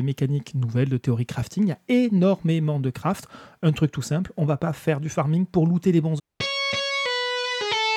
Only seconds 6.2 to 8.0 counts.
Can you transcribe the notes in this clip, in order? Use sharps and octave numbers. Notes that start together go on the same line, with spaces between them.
C#5
C#5
B4
G#4
A4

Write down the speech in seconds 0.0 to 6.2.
mécaniques nouvelles de théorie crafting. Il y a énormément de craft. Un truc tout simple, on va pas faire du farming pour looter les bons